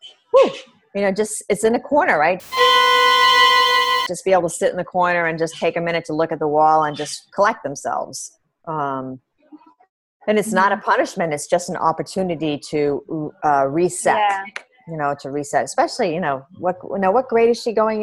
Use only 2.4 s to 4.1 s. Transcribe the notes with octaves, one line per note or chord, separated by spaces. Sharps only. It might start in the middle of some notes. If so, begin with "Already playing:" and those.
B4 C6